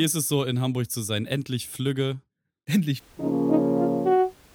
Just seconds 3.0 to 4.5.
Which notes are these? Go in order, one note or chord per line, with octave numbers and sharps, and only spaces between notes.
C#3 F3 A#3 C#4 D#4
D#4
F4
F#4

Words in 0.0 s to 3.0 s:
wie ist es so, in Hamburg zu sein? Endlich Flügge. Endlich